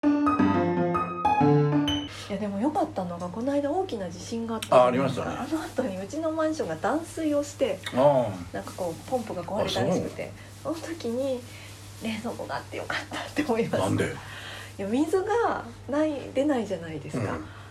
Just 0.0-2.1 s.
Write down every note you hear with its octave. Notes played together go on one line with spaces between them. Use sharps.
D4
D#6
G2
F3
F3
D#6
G#5
D3
D4
F#7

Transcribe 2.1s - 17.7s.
いやでも良かったのがこの間大きな地震があったあありましたね。あの後にうちのマンションが断水をしてあなんかこうポンプが壊れたらしくてその時に冷蔵庫があってよかったって思います。あなんで、いや水がない出ないじゃないですか、うん。